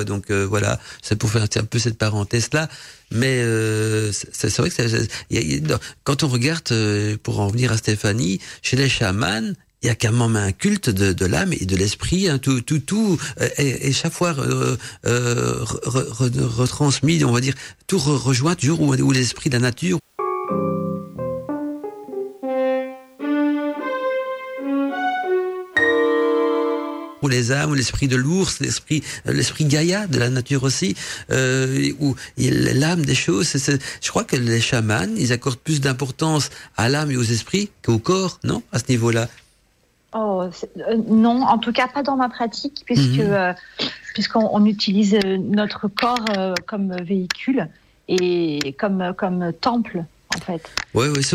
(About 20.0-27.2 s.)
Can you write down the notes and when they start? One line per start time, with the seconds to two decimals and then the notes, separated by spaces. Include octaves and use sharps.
20.19 F#4 G#4 C#6 D6
20.48 G2 E3 G3 C#4 C5 D6
21.16 E2 B2 C5
21.49 D4
21.84 G#4
22.08 C4 G4
22.43 C4
23.21 D4
23.82 C5
24.23 C5
24.62 C#4
24.93 F#5
25.26 F#4
25.77 D4 E4 A#4 C6 A#6